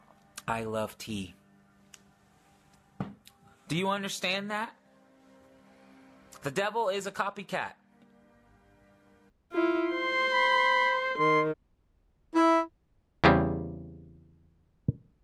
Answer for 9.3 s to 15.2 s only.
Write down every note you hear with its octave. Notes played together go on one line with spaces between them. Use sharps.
E4 F4
C5 C6
B5
D#3 C6
E4
E2 C#3 G3 C4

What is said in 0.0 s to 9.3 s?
I love tea. Do you understand that? The devil is a copycat.